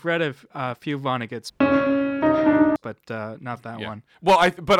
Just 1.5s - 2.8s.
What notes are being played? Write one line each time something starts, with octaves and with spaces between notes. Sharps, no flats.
C#4
D#4
D4
D#4